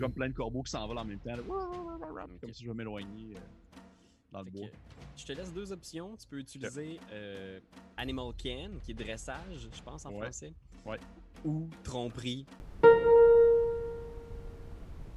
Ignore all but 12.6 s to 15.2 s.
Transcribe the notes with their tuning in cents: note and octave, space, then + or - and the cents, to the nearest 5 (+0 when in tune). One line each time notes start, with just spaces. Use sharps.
A#4 -5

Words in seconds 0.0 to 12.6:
comme plein de corbeaux qui s'envolent en même temps. là. Comme si je vais m'éloigner euh, dans Fait le que, bois. je te laisse deux options. Tu peux utiliser euh, Animal Can, qui est dressage, je pense en Ouais. français. Ouais. Ou tromperie